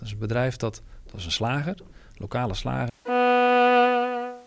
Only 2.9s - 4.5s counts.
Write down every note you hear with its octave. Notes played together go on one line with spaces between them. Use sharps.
B3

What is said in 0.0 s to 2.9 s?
Dat is een bedrijf dat, dat was een slager, lokale slager.